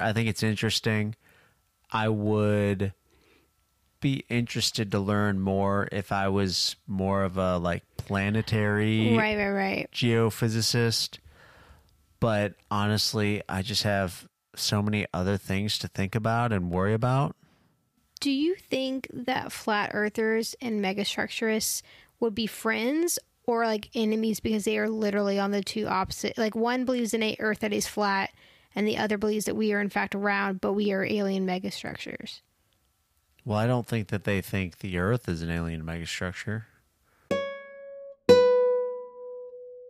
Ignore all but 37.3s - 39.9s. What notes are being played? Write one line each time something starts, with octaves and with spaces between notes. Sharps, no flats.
C#5
B4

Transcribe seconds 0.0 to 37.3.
I think it's interesting. I would be interested to learn more if I was more of a like planetary Right, right, right. geophysicist. But honestly, I just have so many other things to think about and worry about. Do you think that flat earthers and megastructurists would be friends or like enemies because they are literally on the two opposite? Like one believes in a earth that is flat and the other believes that we are in fact round, but we are alien megastructures. Well, I don't think that they think the Earth is an alien megastructure.